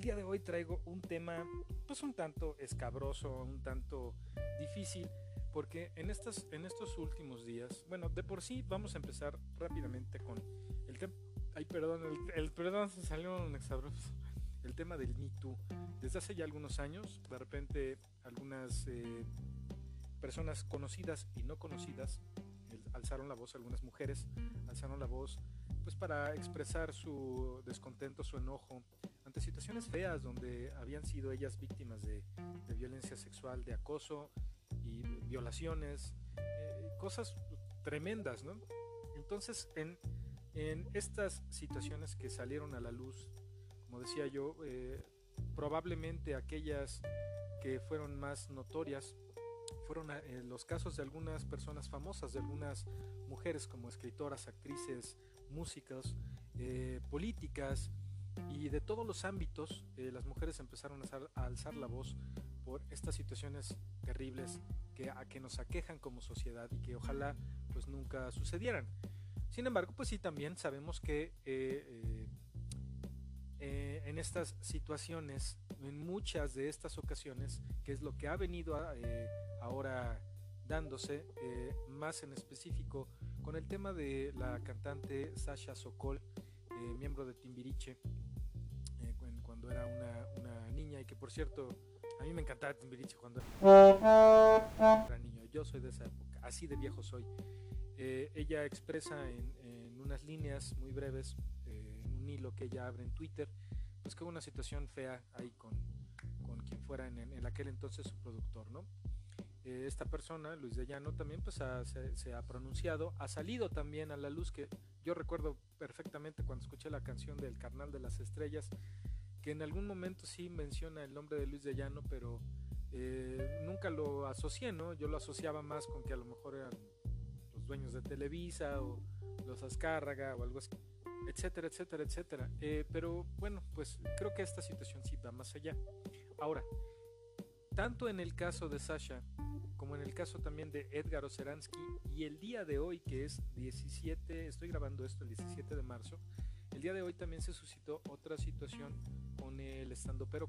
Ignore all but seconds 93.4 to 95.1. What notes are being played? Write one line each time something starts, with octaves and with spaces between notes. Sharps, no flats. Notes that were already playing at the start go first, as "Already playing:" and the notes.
G3
A3
A3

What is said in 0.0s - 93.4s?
día de hoy traigo un tema pues un tanto escabroso, un tanto difícil, porque en, estas, en estos últimos días, bueno, de por sí vamos a empezar rápidamente con el tema, ay perdón, el, perdón, se salió un exabroso, el tema del Me Too. Desde hace ya algunos años, de repente algunas eh, personas conocidas y no conocidas alzaron la voz, algunas mujeres alzaron la voz pues para expresar su descontento, su enojo ante situaciones feas donde habían sido ellas víctimas de, de violencia sexual, de acoso y violaciones, eh, cosas tremendas, ¿no? Entonces, en, en estas situaciones que salieron a la luz, como decía yo, eh, probablemente aquellas que fueron más notorias fueron eh, los casos de algunas personas famosas, de algunas mujeres como escritoras, actrices, músicas, eh, políticas y de todos los ámbitos, eh, las mujeres empezaron a, a alzar la voz por estas situaciones terribles que, a que nos aquejan como sociedad y que ojalá pues nunca sucedieran. Sin embargo, pues sí también sabemos que eh, en estas situaciones, en muchas de estas ocasiones, que es lo que ha venido eh, ahora dándose, eh, más en específico, con el tema de la cantante Sasha Sokol, eh, miembro de Timbiriche, cu- cuando era una, una niña, y que por cierto, a mí me encantaba Timbiriche cuando